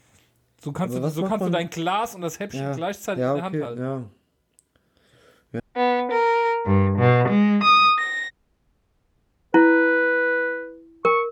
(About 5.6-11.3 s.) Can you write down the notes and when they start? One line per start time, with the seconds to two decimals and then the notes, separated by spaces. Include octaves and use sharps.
5.77 B3
6.11 A#4
6.66 G2
6.98 B2
7.28 G#3
7.63 D#6
7.98 A#6
9.54 E4 B4
11.05 A#4 C#6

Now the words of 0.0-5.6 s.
So kannst, du, so kannst du dein Glas und das Häppchen gleichzeitig ja, in der Hand okay, halten. Ja.